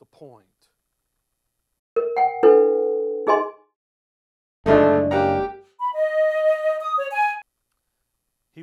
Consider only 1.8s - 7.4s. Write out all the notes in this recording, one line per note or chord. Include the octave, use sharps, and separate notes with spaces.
A#4
F#5 G5
D4 E4 A4 B4
D#4 G#4 D#5 G#5 C6
F#1 A2 D3 G#3 A3 D4 D#4
C#3 A#3 G4 F#5 A#5
B5
D#5
D#6
C#5
G#5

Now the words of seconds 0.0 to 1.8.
the point.